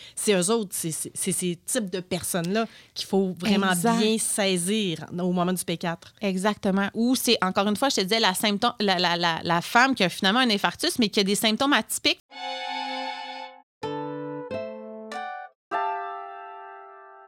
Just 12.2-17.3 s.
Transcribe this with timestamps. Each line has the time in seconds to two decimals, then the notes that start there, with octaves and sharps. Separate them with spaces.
12.36 C4 F#5 G#5 A5
13.83 D3 A4 B4
14.51 A3 C5 E5
15.12 D5 F#5 G5
15.71 G4 E5 F5 A5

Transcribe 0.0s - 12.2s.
C'est eux autres, c'est ces types de personnes là qu'il faut vraiment Exact. bien saisir au moment du P4. Exactement. Ou c'est, encore une fois, je te disais, la, symptôme, la, la, la, la femme qui a finalement un infarctus, mais qui a des symptômes atypiques.